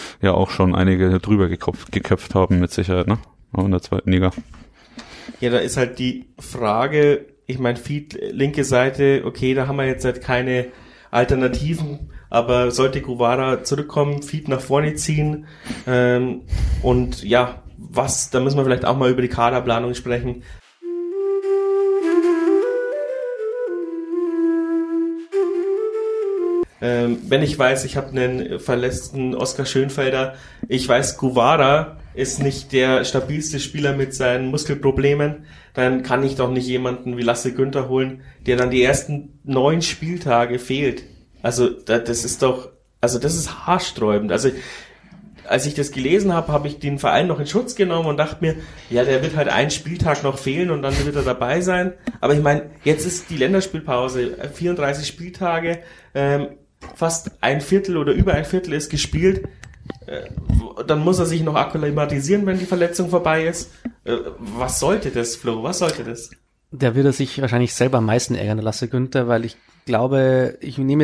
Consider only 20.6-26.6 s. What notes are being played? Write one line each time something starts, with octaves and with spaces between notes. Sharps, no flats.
F4
G4
G4
E4
F4
F4
E4
G4
B4
D5
C5
B4
A4
B4
F4
E4
F4
E4
G4
F4
F4
G4
A4
A4
G4
F4